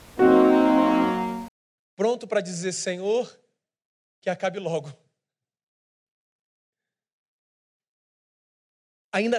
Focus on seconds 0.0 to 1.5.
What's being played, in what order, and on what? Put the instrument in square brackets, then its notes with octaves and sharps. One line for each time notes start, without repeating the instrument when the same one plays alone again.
[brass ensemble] F#3 A#3 [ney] C4 [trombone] D#4 [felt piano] F#4